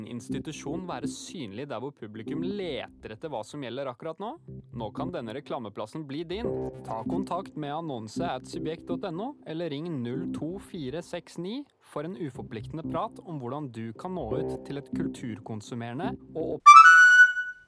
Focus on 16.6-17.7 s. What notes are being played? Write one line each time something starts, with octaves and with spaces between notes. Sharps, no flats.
D6
E6
F#6